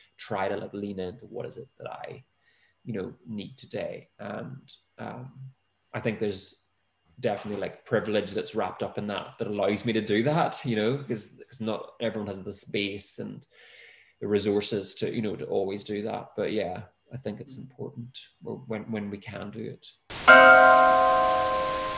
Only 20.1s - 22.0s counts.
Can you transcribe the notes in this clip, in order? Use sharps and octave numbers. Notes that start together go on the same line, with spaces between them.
C4 D#4 C5 E5 F#5 C6 F6 G6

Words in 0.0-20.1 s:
try to like lean into what is it that i you know need today. And um i think there's definitely like privilege that's wrapped up in that that allows me to do that you know because because not everyone has the space and the resources to you know to always do that. But yeah I think it's important when when we can do it.